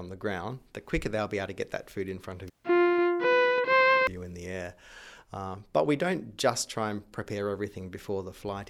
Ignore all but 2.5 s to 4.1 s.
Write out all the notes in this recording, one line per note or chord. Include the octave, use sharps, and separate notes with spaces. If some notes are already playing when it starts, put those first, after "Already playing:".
F4
B4
C5